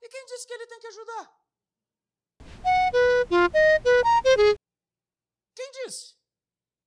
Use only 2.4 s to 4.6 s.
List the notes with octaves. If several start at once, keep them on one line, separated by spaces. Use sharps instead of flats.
F#5
B4
F4
D#5
B4
A#5
C5
G#4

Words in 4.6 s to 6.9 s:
Quem disse?